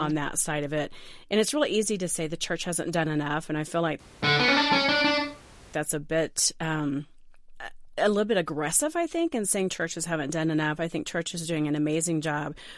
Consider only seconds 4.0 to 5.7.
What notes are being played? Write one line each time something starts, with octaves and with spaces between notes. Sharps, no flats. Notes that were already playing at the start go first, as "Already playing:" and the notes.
D3
B3
C#4
D4
C#4
D4
D4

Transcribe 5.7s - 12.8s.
that's a bit. Um, a little bit aggressive, I think, in saying churches haven't done enough. I think churches are doing an amazing job